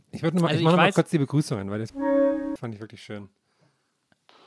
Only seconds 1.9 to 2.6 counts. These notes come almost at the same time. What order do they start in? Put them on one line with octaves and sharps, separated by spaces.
C#4 C#5 D#4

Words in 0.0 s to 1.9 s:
ich würde noch mal, Also ich mache ich noch mal kurz die Begrüßungen, weil das